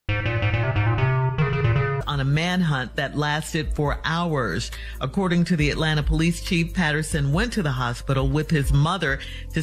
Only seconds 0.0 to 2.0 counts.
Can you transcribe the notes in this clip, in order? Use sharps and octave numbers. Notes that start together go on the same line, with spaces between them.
G#2
A#2
G#2
A#2
C3
G#2
A#2
C3
D#3
C#3
C#3
A#2
C#3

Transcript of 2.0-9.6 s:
on a manhunt that lasted for hours. According to the Atlanta police chief, Patterson went to the hospital with his mother to